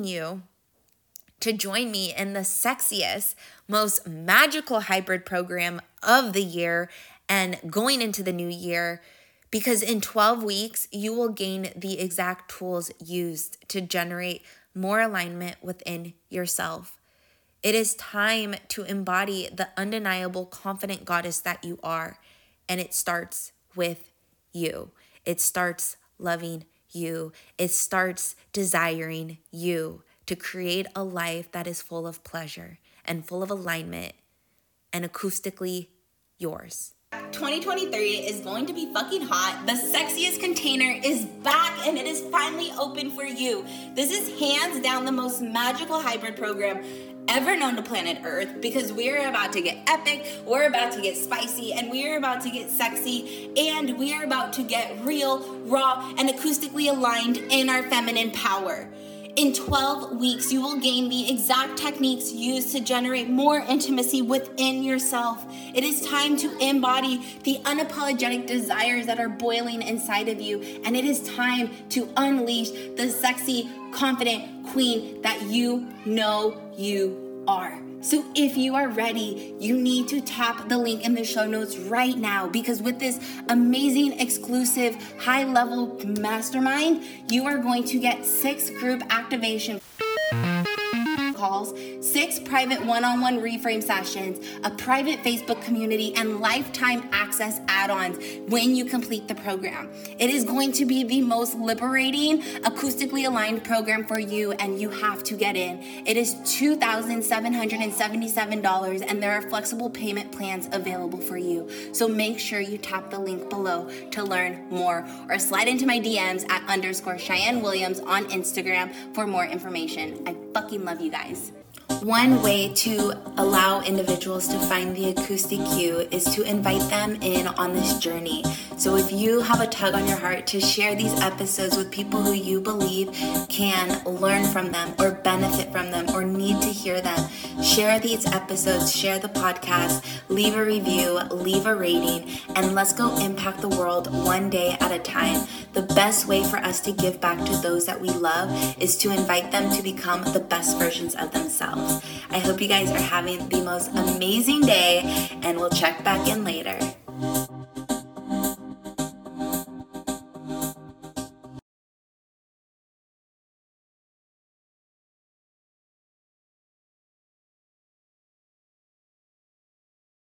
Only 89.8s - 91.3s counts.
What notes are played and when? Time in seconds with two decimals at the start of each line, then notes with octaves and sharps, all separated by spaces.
90.01 A4
90.17 D#5
90.32 A#2
90.44 F3
90.65 G#4
90.78 G#4
90.93 A#3
91.06 D#4
91.18 C#4